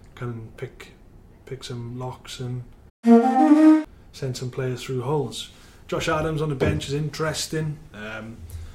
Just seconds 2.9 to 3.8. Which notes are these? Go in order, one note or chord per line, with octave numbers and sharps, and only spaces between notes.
A#3
C4
D#4
D4
D#4